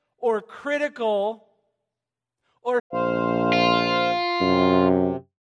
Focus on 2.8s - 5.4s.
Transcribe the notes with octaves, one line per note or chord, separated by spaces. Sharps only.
A#1 C5 F5
F4
F#2 C3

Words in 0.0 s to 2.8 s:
or critical or